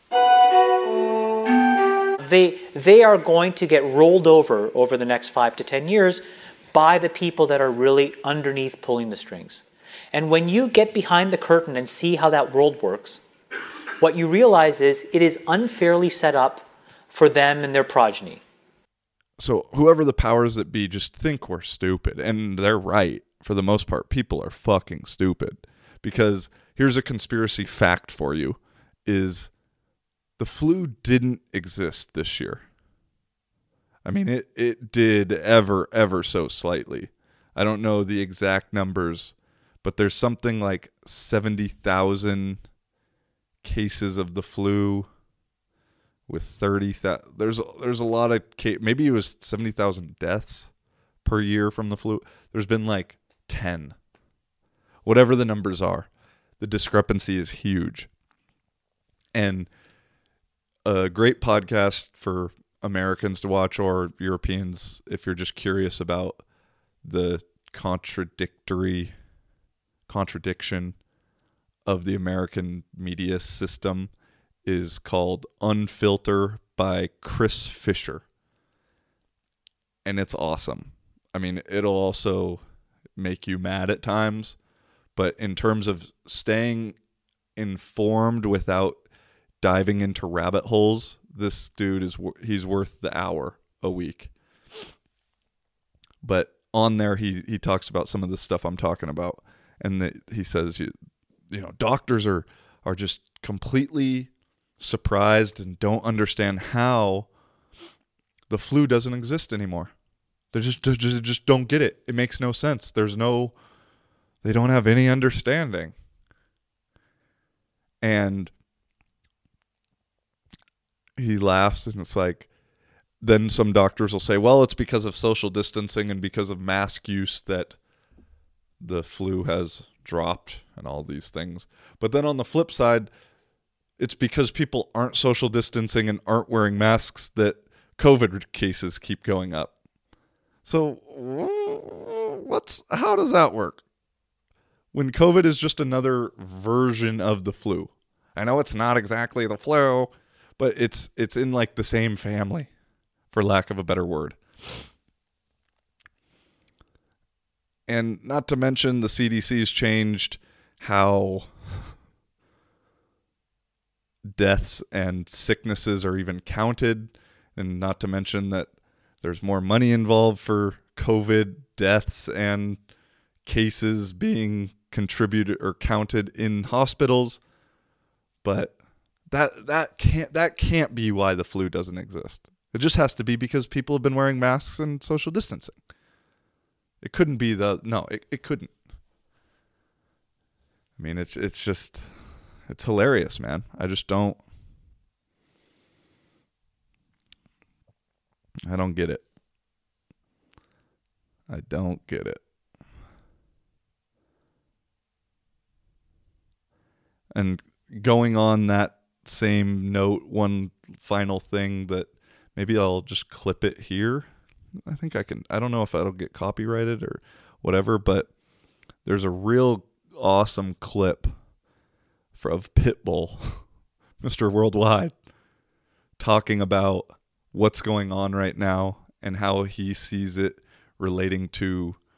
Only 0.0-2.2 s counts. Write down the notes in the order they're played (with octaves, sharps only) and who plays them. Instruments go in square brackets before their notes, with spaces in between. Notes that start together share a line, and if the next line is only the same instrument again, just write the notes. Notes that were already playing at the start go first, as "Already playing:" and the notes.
[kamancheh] B4 F#5
[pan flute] F#4
[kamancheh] A3
[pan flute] B3 [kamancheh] G5
[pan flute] G4